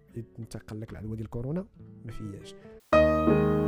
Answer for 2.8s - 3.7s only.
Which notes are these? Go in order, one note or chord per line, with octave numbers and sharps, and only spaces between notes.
D#2 D#5 D#6
D#3 G#3